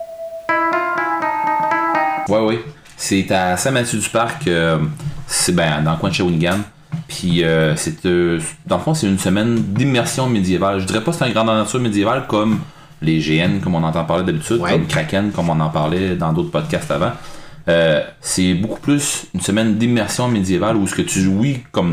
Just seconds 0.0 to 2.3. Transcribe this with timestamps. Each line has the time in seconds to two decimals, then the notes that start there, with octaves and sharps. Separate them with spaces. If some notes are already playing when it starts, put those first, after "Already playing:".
Already playing: E5
0.49 E4 D#5
0.73 F4 E5
0.98 E4 G#5
1.22 D#4 A5
1.47 D#4
1.63 D#4
1.71 E4
1.88 G#5
1.95 D#4 G5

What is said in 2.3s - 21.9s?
Ouais, ouais. C'est à Saint-Mathieu-du-Parc, euh, c'est ben, dans le coin de Shawinigan. Puis, euh, c'est, euh, dans le fond, c'est une semaine d'immersion médiévale. Je dirais pas que c'est un grand nature médiévale comme les GN, comme on entend parler d'habitude, Ouais. comme Kraken, comme on en parlait dans d'autres podcasts avant. Euh, c'est beaucoup plus une semaine d'immersion médiévale où ce que tu joues, oui, comme